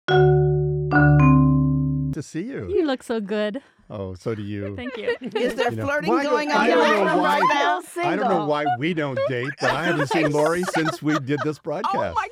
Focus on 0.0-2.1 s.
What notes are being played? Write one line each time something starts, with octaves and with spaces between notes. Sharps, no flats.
D2 D3 F#4
D2 D3 D4
C4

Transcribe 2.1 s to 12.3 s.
to see you. You look so good. Oh, so do you. Thank you. Is there You know, flirting why going on I don't right know why- I don't know why we don't date, but I haven't seen Lori since we did this broadcast. Oh my